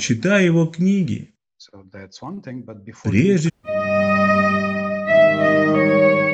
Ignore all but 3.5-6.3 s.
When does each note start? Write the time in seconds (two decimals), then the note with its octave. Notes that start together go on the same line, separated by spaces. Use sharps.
3.66 G2 G3 D#5
5.07 G#2 D#3 G3 E5
5.42 D#5
5.78 C#5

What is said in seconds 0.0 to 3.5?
читая его книги. Прежде